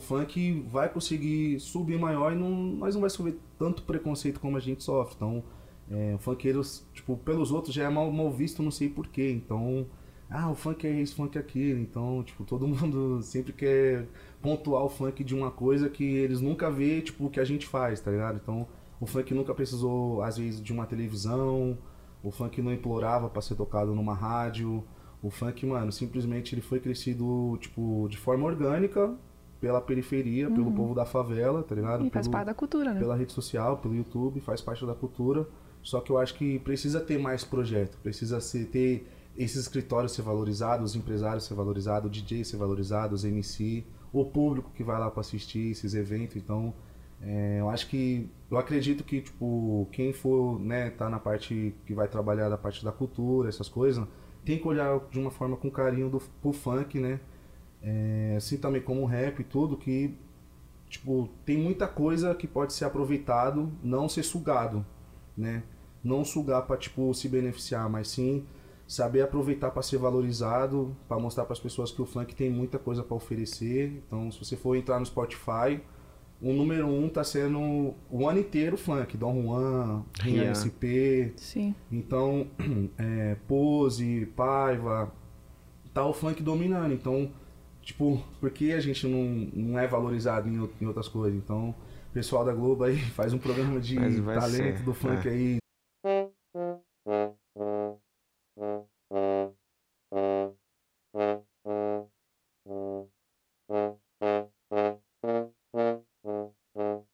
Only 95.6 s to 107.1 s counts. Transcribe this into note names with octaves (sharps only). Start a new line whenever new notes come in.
G3
F3
G#2
G#2
G#2
G2
G2
G#2
G#2
G2
G#2
G#2
G#2
A#2
A#2
G#2
G#2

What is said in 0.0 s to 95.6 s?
funk vai conseguir subir maior e não, nós não vai sofrer tanto preconceito como a gente sofre. Então, é, o funkeiro, tipo, pelos outros já é mal, mal visto, não sei porquê. Então, ah, o funk é isso, o funk é aquilo. Então, tipo, todo mundo sempre quer pontuar o funk de uma coisa que eles nunca vê, tipo, o que a gente faz, tá ligado? Então, o funk nunca precisou, às vezes, de uma televisão, o funk não implorava para ser tocado numa rádio. O funk, mano, simplesmente ele foi crescido, tipo, de forma orgânica, pela periferia, pelo povo da favela, tá ligado? E faz Pelo- parte da cultura, né? pela rede social, pelo YouTube, faz parte da cultura. Só que eu acho que precisa ter mais projeto, precisa ser, ter esses escritórios ser valorizados, os empresários ser valorizados, o DJ ser valorizado, os MC, o público que vai lá para assistir esses eventos. Então, é, eu acho que eu acredito que tipo quem for, né, tá na parte que vai trabalhar da parte da cultura, essas coisas, tem que olhar de uma forma com carinho do pro funk, né? É, assim também como o rap e tudo que tipo, tem muita coisa que pode ser aproveitado, não ser sugado, né? Não sugar para tipo se beneficiar, mas sim saber aproveitar para ser valorizado, para mostrar para as pessoas que o funk tem muita coisa para oferecer. Então, se você for entrar no Spotify, o número um tá sendo o ano inteiro funk. Dom Juan, Rian. SP. Sim. Então, é, Pose, Paiva, tá o funk dominando. Então, tipo, por que a gente não, não é valorizado em, em outras coisas? Então, pessoal da Globo aí faz um programa de talento ser, do funk é. aí,